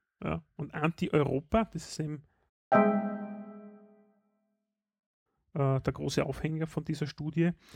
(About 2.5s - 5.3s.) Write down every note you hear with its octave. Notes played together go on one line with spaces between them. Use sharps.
G3 G#3 B3 D#5 E5 G5